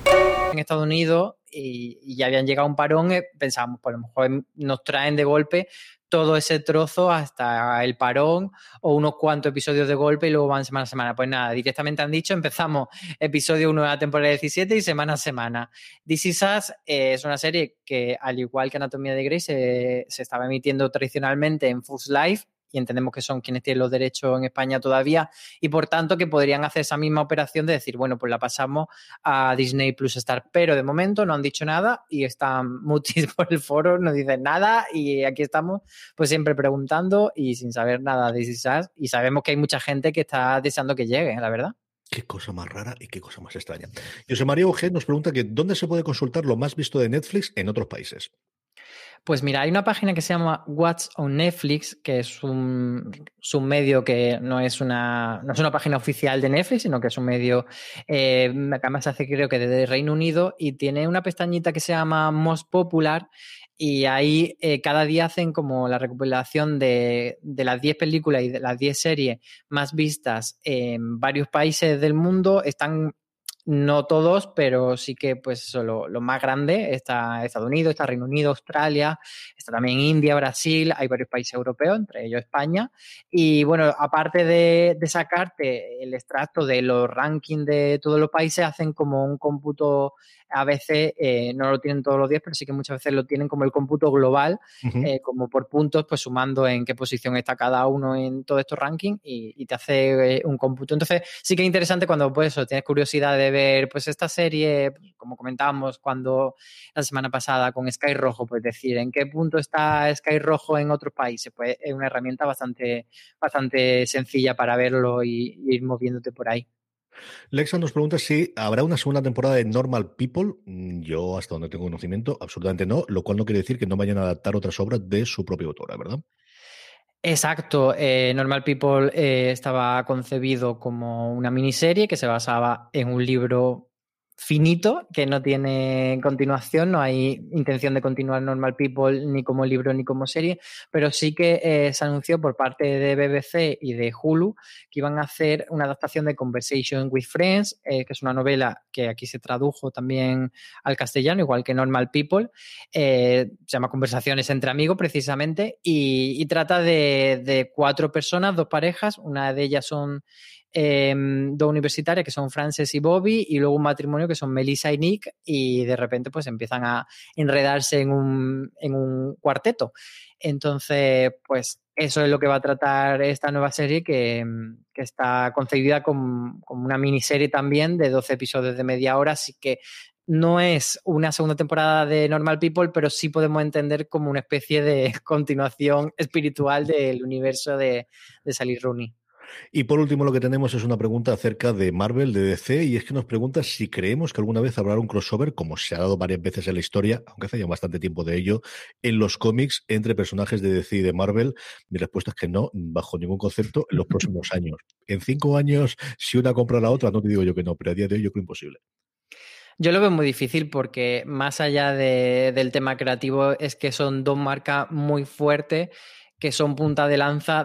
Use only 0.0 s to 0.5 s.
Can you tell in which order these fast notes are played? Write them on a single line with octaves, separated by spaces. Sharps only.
C#5 D5 F#4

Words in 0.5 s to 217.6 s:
en Estados Unidos y, y ya habían llegado a un parón, eh, pensábamos, pues a lo mejor nos traen de golpe todo ese trozo hasta el parón o unos cuantos episodios de golpe y luego van semana a semana. Pues nada, directamente han dicho, empezamos episodio 1 de la temporada 17 y semana a semana. This Is Us eh, es una serie que, al igual que Anatomía de Grey, se, se estaba emitiendo tradicionalmente en Fox Live y entendemos que son quienes tienen los derechos en España todavía y por tanto que podrían hacer esa misma operación de decir, bueno, pues la pasamos a Disney Plus Star, pero de momento no han dicho nada y están mutis por el foro, no dicen nada y aquí estamos pues siempre preguntando y sin saber nada de Disas y sabemos que hay mucha gente que está deseando que llegue, la verdad. Qué cosa más rara y qué cosa más extraña. José María Ojed nos pregunta que dónde se puede consultar lo más visto de Netflix en otros países. Pues mira, hay una página que se llama What's on Netflix, que es un, medio que no es, una, no es una página oficial de Netflix, sino que es un medio eh, que además hace creo que desde Reino Unido y tiene una pestañita que se llama Most Popular y ahí eh, cada día hacen como la recopilación de, de las 10 películas y de las 10 series más vistas en varios países del mundo. Están no todos, pero sí que pues eso, lo, lo, más grande está Estados Unidos, está Reino Unido, Australia, está también India, Brasil, hay varios países europeos, entre ellos España. Y bueno, aparte de, de sacarte el extracto de los rankings de todos los países, hacen como un cómputo, a veces eh, no lo tienen todos los días, pero sí que muchas veces lo tienen como el cómputo global, uh -huh. eh, como por puntos, pues sumando en qué posición está cada uno en todos estos rankings y, y te hace eh, un cómputo. Entonces sí que es interesante cuando pues eso, tienes curiosidad de ver pues esta serie, como comentábamos cuando la semana pasada con Sky Rojo, pues decir en qué punto está Sky Rojo en otros países, pues es una herramienta bastante, bastante sencilla para verlo y, y ir moviéndote por ahí. Lexa nos pregunta si habrá una segunda temporada de Normal People. Yo, hasta donde tengo conocimiento, absolutamente no, lo cual no quiere decir que no vayan a adaptar otras obras de su propia autora, ¿verdad? Exacto, eh, Normal People eh, estaba concebido como una miniserie que se basaba en un libro finito, que no tiene continuación, no hay intención de continuar Normal People ni como libro ni como serie, pero sí que eh, se anunció por parte de BBC y de Hulu que iban a hacer una adaptación de Conversation with Friends, eh, que es una novela que aquí se tradujo también al castellano, igual que Normal People, eh, se llama Conversaciones entre amigos precisamente, y, trata de, de cuatro personas, dos parejas, una de ellas son Em, dos universitarias que son Frances y Bobby y luego un matrimonio que son Melissa y Nick y de repente pues empiezan a enredarse en un, en un cuarteto. Entonces, pues eso es lo que va a tratar esta nueva serie que, que está concebida como, como, una miniserie también de 12 episodios de media hora, así que no es una segunda temporada de Normal People, pero sí podemos entender como una especie de continuación espiritual del universo de, de Sally Rooney. Y por último, lo que tenemos es una pregunta acerca de Marvel, de DC, y es que nos pregunta si creemos que alguna vez habrá un crossover, como se ha dado varias veces en la historia, aunque hace ya bastante tiempo de ello, en los cómics entre personajes de DC y de Marvel. Mi respuesta es que no, bajo ningún concepto, en los próximos años. En cinco años, si una compra la otra, no te digo yo que no, pero a día de hoy yo creo imposible. Yo lo veo muy difícil porque más allá del tema creativo es que son dos marcas muy fuertes que son punta de lanza